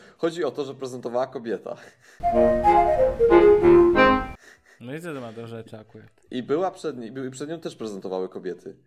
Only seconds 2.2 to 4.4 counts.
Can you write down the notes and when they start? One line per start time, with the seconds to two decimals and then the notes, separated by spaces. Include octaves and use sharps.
2.23 F5
2.34 A#2 D#5
2.64 F3 G#3 G#5
2.76 F5
2.87 D#5
2.97 A#2 C5
3.19 A#4
3.30 F3 G#3 F4
3.40 G#4
3.62 D#2 F4
3.93 D#3 G#3 C4